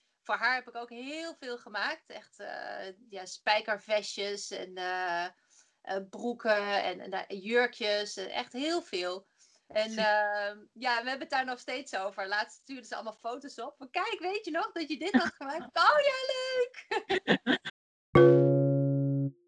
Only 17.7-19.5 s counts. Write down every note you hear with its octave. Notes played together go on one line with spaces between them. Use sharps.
C#3 F4 B4